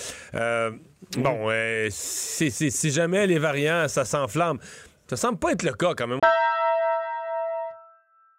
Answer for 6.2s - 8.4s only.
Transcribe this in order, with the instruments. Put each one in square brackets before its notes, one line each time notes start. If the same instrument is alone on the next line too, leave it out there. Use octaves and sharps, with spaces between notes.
[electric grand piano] E5 A#5 E6 G6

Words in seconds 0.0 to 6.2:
Euh, bon, euh, si jamais les variants, ça s'enflamme. Ça semble pas être le cas quand même.